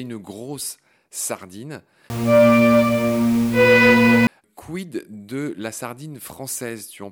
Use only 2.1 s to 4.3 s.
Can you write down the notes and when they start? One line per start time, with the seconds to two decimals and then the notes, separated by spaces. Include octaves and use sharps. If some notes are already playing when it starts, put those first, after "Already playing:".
Already playing: A#2 A#3
2.28 D5
3.54 A#2 A#3 B4